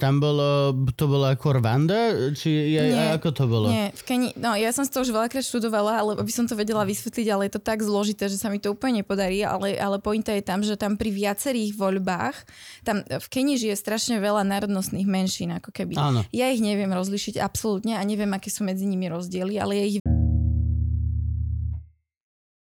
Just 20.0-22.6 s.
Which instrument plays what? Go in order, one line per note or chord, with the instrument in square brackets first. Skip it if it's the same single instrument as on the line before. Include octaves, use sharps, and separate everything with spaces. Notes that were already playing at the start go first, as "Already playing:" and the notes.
[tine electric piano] D#2 A2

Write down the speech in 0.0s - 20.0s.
Tam bolo, to bolo ako Rwanda? Či je, Nie, ako to bolo? Nie, v Keni, no ja som si to už veľakrát študovala, ale aby som to vedela vysvetliť, ale je to tak zložité, že sa mi to úplne nepodarí, ale, ale pointa je tam, že tam pri viacerých voľbách, tam v Keni žije strašne veľa národnostných menšín, ako keby. Áno. Ja ich neviem rozlišiť absolútne a neviem, aké sú medzi nimi rozdiely, ale je ich